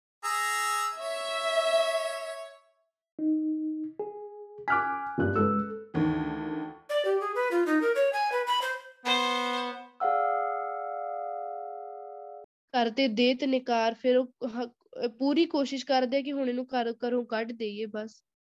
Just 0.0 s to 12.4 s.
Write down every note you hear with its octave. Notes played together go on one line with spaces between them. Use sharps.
G#4 A#5 E6
C#5 E5
D#4
G#4
G#5 D6 F6 F#6 B6
F#1 G2 F#6
G#3 A4 B4 E6
D2 D#3 E3
D5
G4
G#4
B4
F4
D#4
A#4
C#5
G#5
B4
B5
C5
B3 C5
G#4 D5 F5 F#5 E6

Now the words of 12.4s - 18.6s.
ਘਰ ਤੇ ਦੇ ਤੇ ਨਿਕਾਰ ਫਿਰ ਉਹ ਪੂਰੀ ਕੋਸ਼ਿਸ਼ ਕਰਦੇ ਕਿ ਹੁਣ ਇਹਨੂੰ ਘਰ, ਘਰੋਂ ਕੱਢ ਦਈਏ ਬਸ।